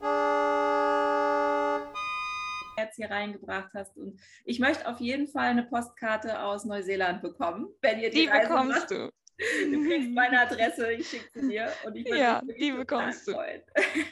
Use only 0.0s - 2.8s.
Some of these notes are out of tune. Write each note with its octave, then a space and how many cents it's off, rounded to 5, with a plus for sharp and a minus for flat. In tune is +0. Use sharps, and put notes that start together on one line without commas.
D4 -20 G#4 +0
C6 -45 D#6 -15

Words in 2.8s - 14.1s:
jetzt hier reingebracht hast. Und ich möchte auf jeden Fall eine Postkarte aus Neuseeland bekommen, wenn ihr die, die Reise bekommst macht. du. Du kriegst meine Adresse, ich schicke sie dir und ich würde Ja, die bekommst du.